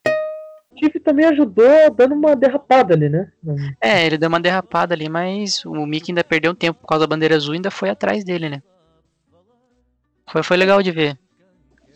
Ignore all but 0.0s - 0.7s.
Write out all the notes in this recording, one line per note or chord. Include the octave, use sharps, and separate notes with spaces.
D#5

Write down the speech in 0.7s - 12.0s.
Latifi também ajudou dando uma derrapada ali, né? É, ele deu uma derrapada ali, mas o Mick ainda perdeu um tempo por causa da bandeira azul e ainda foi atrás dele, né? Foi, foi legal de ver.